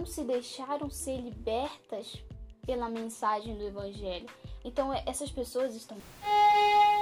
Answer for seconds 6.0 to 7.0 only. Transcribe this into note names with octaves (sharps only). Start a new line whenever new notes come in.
G#4
G#4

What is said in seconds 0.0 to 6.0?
se deixaram ser libertas pela mensagem do evangelho. Então essas pessoas estão